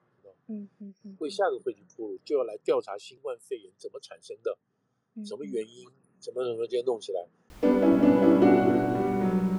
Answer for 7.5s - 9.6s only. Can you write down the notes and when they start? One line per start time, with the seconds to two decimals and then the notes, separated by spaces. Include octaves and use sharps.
7.63 G3 B3 D4
7.82 C#4 E4
7.90 B2
8.02 B3 D4
8.16 G3
8.22 C#4 E4
8.42 B2 D4 F#4
8.69 B2
8.95 G3
9.21 F#3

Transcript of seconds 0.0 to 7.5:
知道嗯嗯嗯，为下一个会期铺路，就要来调查新冠肺炎怎么产生的，什么原因，什么什么这些弄起来。